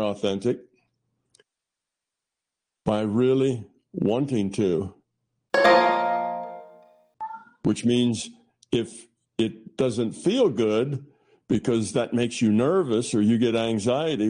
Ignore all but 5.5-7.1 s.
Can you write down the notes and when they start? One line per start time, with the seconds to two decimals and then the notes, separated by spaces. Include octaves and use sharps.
5.54 C#5
5.64 F3 A#3 F4 D#5